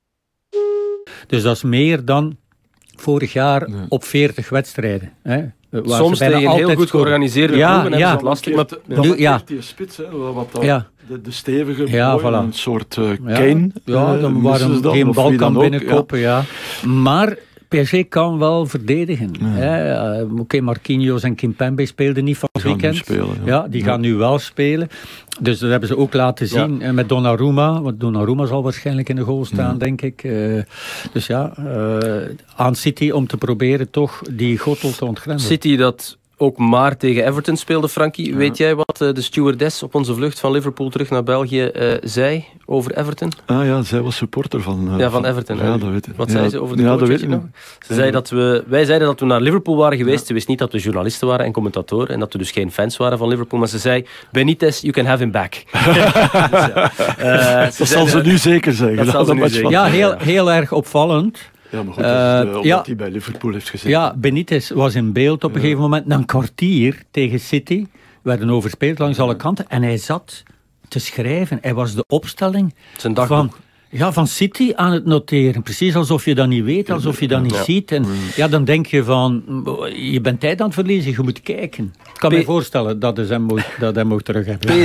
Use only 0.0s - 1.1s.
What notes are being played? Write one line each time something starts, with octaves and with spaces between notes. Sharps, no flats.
G#4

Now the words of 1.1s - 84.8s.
Dus dat is meer dan vorig jaar op 40 wedstrijden. Hè. Waar ze Soms bijna tegen heel goed scoren. georganiseerde Ja, ploegen hebben ja. lastig. Maar Dan Nu- ja. die spits, hè, wat Ja. de, de stevige Ja, voilà. een soort uh, Ja. Kane. Ja, eh, dan waar hem dan, geen bal kan binnenkoppen, ja. Maar PSG kan wel verdedigen. Ja. Uh, Oké, Marquinhos en Kimpembe speelden niet van het weekend. Spelen, ja. die gaan nu wel spelen. Dus dat hebben ze ook laten zien ja. met Donnarumma. Want Donnarumma zal waarschijnlijk in de goal staan, denk ik. Uh, dus ja, uh, aan City om te proberen toch die gotel te ontgrendelen. City dat ook maar tegen Everton speelde, Frankie. Weet jij wat de stewardess op onze vlucht van Liverpool terug naar België uh, zei over Everton? Ah ja, zij was supporter van... Uh, ja, van Everton. Ja, dat weet ik. Wat zei ze over de ja, coach, dat weet nog? Ze zei dat we, wij zeiden dat we naar Liverpool waren geweest. Ze wist niet dat we journalisten waren en commentatoren en dat we dus geen fans waren van Liverpool. Maar ze zei, Benitez, you can have him back. dus, ja. uh, dat zal ze nu zeker zeggen. Dat, dat zal ze nu zeker. Ja, heel, heel erg opvallend. Ja, maar goed, dat is de, omdat hij bij Liverpool heeft gezeten. Ja, Benitez was in beeld op een gegeven moment. Na een kwartier tegen City werden overspeeld langs alle kanten. En hij zat te schrijven. Hij was de opstelling Zijn van, ja, van City aan het noteren. Precies alsof je dat niet weet, alsof je dat niet Ja. ziet. En ja, dan denk je van, je bent tijd aan het verliezen, je moet kijken. Ik kan P- me voorstellen dat hij hem moet, dat hij moet terug hebben.